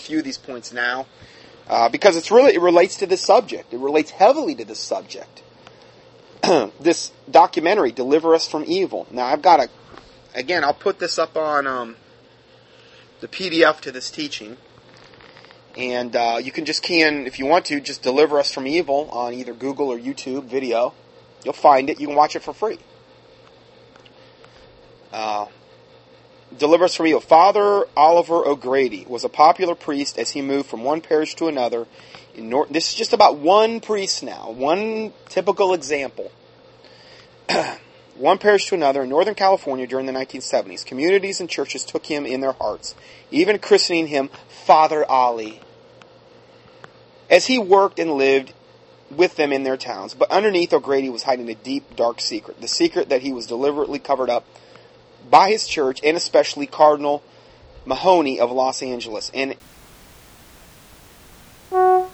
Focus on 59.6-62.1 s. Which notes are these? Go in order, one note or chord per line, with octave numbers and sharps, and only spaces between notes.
F#4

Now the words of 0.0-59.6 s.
few of these points now uh, because it's really it relates to this subject. It relates heavily to this subject. this documentary, "Deliver Us from Evil." Now I've got a again. I'll put this up on um, the PDF to this teaching. And uh, you can just key in, if you want to, just deliver us from evil on either Google or YouTube video. You'll find it. You can watch it for free. Uh, deliver us from evil. Father Oliver O'Grady was a popular priest as he moved from one parish to another. In North, this is just about one priest now, one typical example. one parish to another in Northern California during the 1970s. Communities and churches took him in their hearts, even christening him Father Ollie. As he worked and lived with them in their towns, but underneath O'Grady was hiding a deep, dark secret. The secret that he was deliberately covered up by his church and especially Cardinal Mahony of Los Angeles and